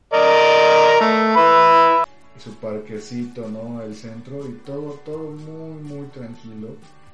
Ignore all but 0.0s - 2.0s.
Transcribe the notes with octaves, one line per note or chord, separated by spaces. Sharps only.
A#4 D5 D#5
A3
B4 E5 B5